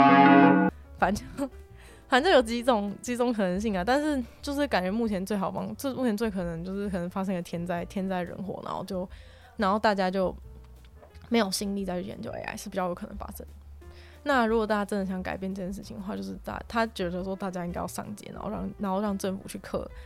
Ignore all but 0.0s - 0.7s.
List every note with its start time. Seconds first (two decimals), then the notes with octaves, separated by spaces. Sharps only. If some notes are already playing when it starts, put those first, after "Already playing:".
Already playing: C#3 C4
0.09 F#3
0.26 D#4
0.43 F#3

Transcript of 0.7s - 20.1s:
反正反正有几种几种可能性啊，但是就是感觉目前最好帮，这目前最可能就是可能发生一个天灾天灾人祸，然后就然后大家就。没有心力再去研究 AI 是比较有可能发生。那如果大家真的想改变这件事情的话，就是大他觉得说大家应该要上街，然后让然后让政府去克